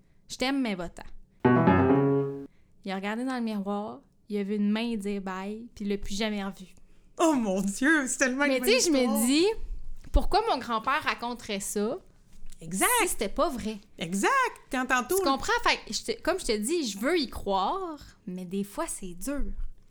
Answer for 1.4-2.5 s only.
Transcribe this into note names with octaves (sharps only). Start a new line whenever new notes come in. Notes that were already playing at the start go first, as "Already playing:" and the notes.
B2
E3
F#2
C3
C#3